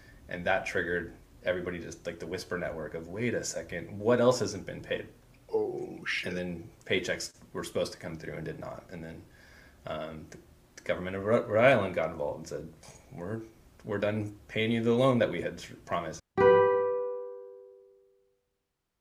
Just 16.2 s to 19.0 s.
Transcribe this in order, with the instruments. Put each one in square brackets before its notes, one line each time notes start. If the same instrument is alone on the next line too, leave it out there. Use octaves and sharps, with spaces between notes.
[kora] G4 B4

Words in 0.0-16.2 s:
And that triggered everybody just like the whisper network of wait a second what else hasn't been paid? Oh shit. and then paychecks were supposed to come through and did not. And then um, the, the government of Rhode Rhode Island got involved and said we're we're done paying you the loan that we had promised.